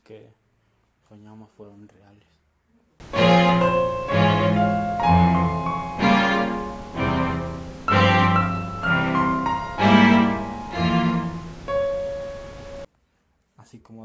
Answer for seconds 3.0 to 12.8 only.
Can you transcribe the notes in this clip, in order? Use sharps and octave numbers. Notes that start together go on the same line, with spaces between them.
A#2 F3 C4 F4 G#4 C#5
C5
G#2 E3 G#3 C#4 F4 C#5
F5
A#5
F2 C3 E3 G#5
C6
C#6
C#3 G3 A#3 F4
E2 C3 G3 C4
G2 F3 C4 G4 E6
E6
C3 E3 G3 F6
C6
A#5
G#2 G3 A#3 E4 G#5
F2 E3 A#3 F4
C#5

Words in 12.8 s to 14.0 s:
Así como